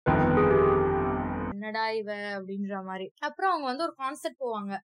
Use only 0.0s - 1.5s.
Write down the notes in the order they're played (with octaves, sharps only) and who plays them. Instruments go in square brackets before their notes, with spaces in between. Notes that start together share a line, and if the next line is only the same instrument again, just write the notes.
[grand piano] G1 F2 D#3 B3 [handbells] B4
[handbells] B4
G#4
G4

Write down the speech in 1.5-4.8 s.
என்ன என்னடா இவ அப்படின்ற மாதிரி. அப்புறம் அவங்க வந்து ஒரு கான்செர்ட் போவாங்க.